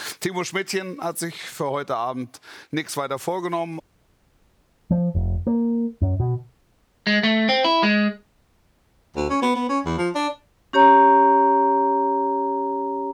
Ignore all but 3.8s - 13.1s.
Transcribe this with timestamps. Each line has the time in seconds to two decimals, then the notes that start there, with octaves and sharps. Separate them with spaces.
4.91 F3
5.15 F1
5.47 A#3
6.02 F#2
6.20 B2
7.07 G#3
7.23 A3
7.49 C4
7.64 E4
7.83 G#3
9.17 D2
9.30 C#4
9.42 B3
9.56 B3
9.69 C#4
9.86 E2
9.98 F3
10.15 D4
10.73 C#4 G4 C#5 A#5